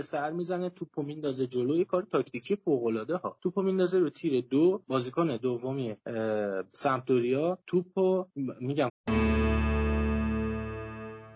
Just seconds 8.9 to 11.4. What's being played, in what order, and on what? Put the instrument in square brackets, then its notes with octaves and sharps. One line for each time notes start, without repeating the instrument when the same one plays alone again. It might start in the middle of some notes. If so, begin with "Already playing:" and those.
[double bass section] D2 [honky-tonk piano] A2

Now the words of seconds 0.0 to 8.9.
سر می‌زنه توپو میندازه جلو یه کار تاکتیکی فوق العاده ها. توپو میندازه رو تیر دو بازیکن دومی سمپدوریا. توپو میگم